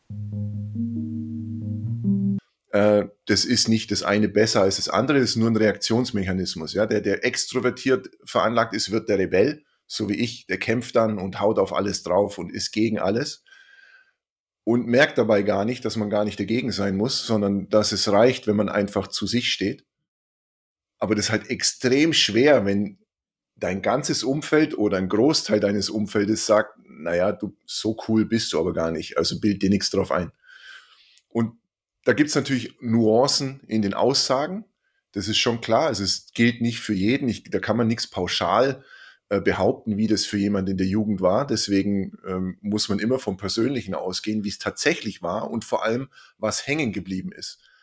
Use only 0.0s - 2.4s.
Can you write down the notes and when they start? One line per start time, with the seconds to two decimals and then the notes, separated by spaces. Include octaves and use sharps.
0.10 G#2
0.32 G#2
0.54 G#2
0.75 A#3
0.96 D#4
1.18 G#2
1.39 G#2
1.62 G#2
1.83 A#2
2.04 G3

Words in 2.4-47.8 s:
Äh, das ist nicht das eine besser als das andere, das ist nur ein Reaktionsmechanismus. Ja, der, der extrovertiert veranlagt ist, wird der Rebell, so wie ich, der kämpft dann und haut auf alles drauf und ist gegen alles und merkt dabei gar nicht, dass man gar nicht dagegen sein muss, sondern dass es reicht, wenn man einfach zu sich steht. Aber das ist halt extrem schwer, wenn dein ganzes Umfeld oder ein Großteil deines Umfeldes sagt, naja, du, so cool bist du aber gar nicht, also bild dir nichts drauf ein. Da gibt's natürlich Nuancen in den Aussagen, das ist schon klar, also es gilt nicht für jeden, ich, da kann man nichts pauschal äh, behaupten, wie das für jemand in der Jugend war. Deswegen ähm, muss man immer vom Persönlichen ausgehen, wie es tatsächlich war und vor allem, was hängen geblieben ist.